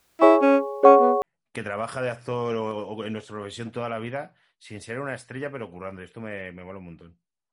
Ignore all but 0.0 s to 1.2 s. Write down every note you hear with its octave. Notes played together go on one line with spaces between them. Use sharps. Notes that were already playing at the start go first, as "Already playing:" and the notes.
E4 G#4 C#5 G#5 C#6
C#4
C#4 G#4 C#5 F#5 C#6
B3